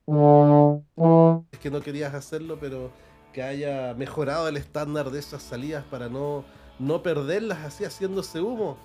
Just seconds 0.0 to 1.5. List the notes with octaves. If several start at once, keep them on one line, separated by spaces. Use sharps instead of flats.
D3
E3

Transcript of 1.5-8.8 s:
es que no querías hacerlo, pero que haya mejorado el estándar de esas salidas para no, no perderlas así haciéndose humo,